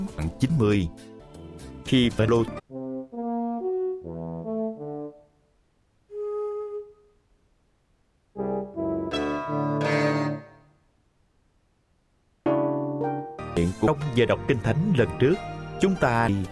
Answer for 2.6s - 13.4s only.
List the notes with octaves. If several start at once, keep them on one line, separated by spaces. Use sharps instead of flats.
C3
A#3
F#4
E2
A3
D3
G#4
C2 G3 G#4
C#2 F#2 E4
D2 B2 E5
A2 D3
G2 D#3
C#3 D4 E4 F#4 D5
A#4 G5